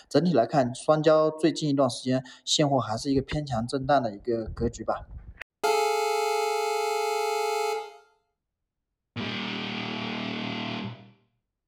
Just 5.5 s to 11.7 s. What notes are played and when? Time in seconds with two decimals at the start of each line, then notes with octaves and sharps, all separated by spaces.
5.64 G#4 A4 F5
9.17 A#2 G3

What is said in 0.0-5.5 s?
整体来看，双焦最近一段时间现货还是一个偏强震荡的一个格局吧。